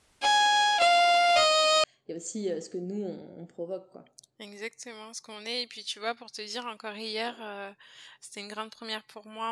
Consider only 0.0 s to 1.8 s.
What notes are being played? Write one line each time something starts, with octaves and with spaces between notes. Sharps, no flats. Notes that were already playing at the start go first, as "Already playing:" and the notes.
G#5
F5
D#5